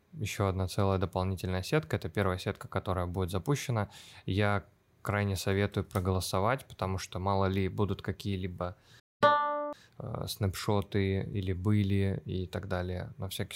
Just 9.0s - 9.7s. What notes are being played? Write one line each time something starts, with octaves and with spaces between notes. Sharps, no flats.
D4